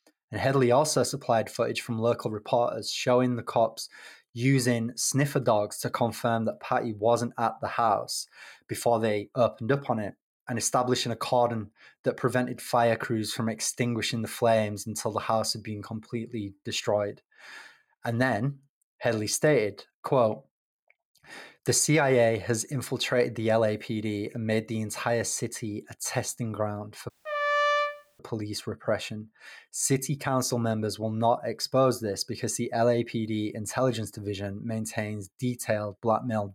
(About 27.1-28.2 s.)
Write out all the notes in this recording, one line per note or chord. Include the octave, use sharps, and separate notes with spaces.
D5